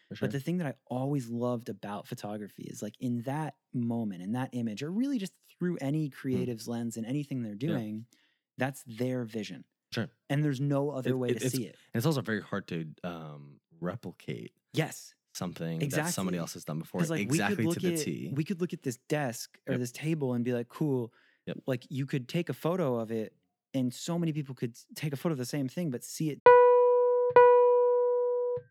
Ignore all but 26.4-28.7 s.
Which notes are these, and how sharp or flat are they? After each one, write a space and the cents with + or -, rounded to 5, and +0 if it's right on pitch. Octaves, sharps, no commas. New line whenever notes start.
B4 -10
B4 -15